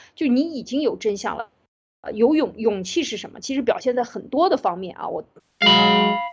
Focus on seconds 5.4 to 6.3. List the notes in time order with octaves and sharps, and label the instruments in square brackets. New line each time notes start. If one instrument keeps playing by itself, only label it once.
[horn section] F#3 G#3 [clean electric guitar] F5 B5